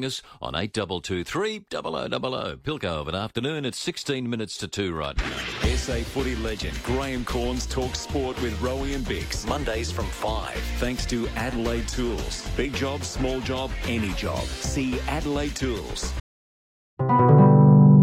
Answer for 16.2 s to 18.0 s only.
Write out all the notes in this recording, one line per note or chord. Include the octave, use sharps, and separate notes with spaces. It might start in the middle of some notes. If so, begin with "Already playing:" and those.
C3
B3
B2
D3
G3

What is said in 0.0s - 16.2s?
us on 8223 0000. Pilco of an afternoon at 16 minutes to 2 right now. SA footy legend Graham Cornes talks sport with Rowie and Bix. Mondays from 5. Thanks to Adelaide Tools. Big job, small job, any job. See Adelaide Tools